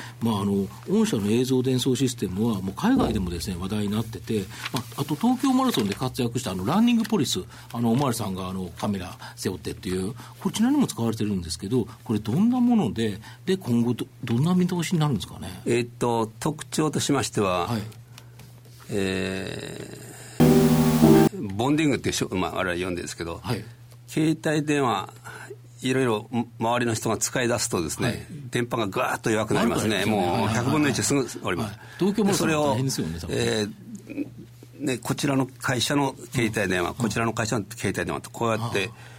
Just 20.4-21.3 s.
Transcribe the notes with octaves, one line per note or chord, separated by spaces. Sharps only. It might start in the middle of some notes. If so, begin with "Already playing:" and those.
Already playing: D#2 D#3 G3 B3 F#4
D#3 A3 E4 G4